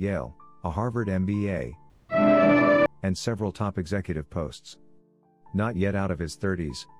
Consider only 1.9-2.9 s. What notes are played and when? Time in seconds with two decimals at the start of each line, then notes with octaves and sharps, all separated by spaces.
2.12 C3 F3 G#3 D4 E5
2.41 C3 E3 G#3 D5